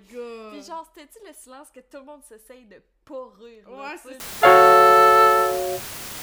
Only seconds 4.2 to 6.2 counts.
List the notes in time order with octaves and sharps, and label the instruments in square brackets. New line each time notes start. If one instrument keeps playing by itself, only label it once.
[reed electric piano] F#4 C#5 F5 [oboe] A4